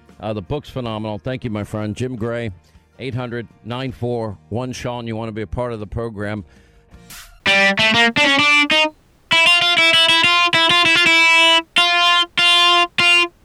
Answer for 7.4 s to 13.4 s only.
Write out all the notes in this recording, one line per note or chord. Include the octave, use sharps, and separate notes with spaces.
G3
A3
A#3
D4
C#4
D4
D#4
E4
F4
F4
E4
E4
E4
F4
E4
F4
E4
F4
E4
F4
F4
F4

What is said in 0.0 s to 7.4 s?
uh, the book's phenomenal. Thank you, my friend. Jim Gray, 800 941 Sean. You want to be a part of the program.